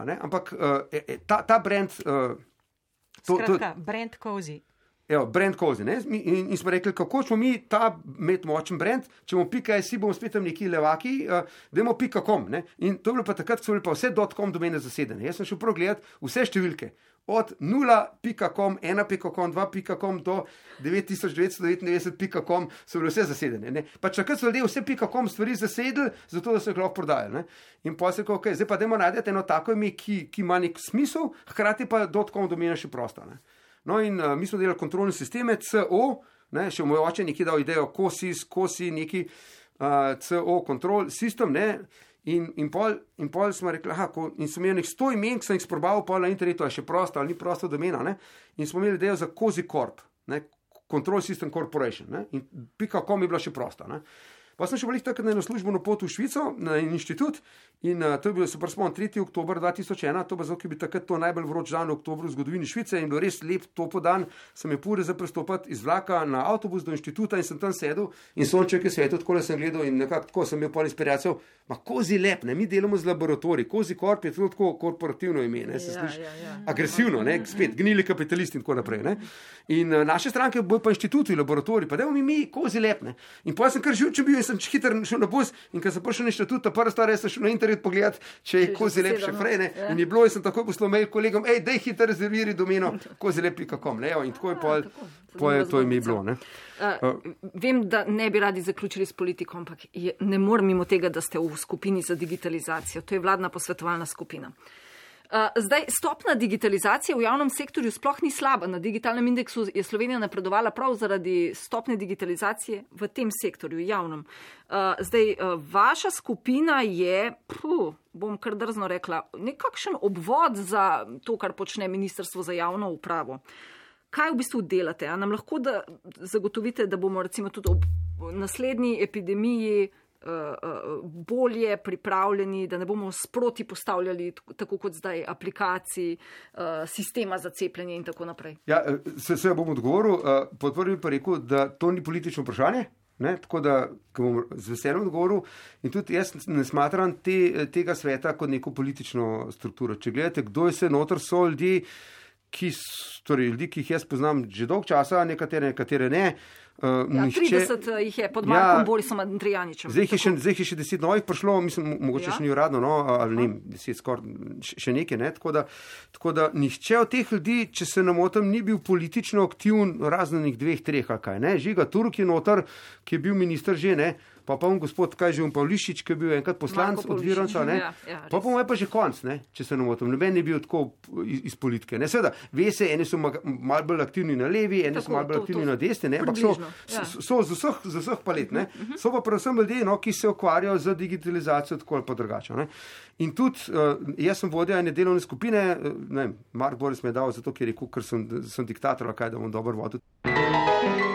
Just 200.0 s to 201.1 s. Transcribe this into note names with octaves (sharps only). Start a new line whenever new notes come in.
D2 B2 B6
D#3 A4 A5 B5 A#6 B6
E5 G#5 A#5 B5
G#4 B4 D#5 G#5
G3 B3
C6 C#6 B6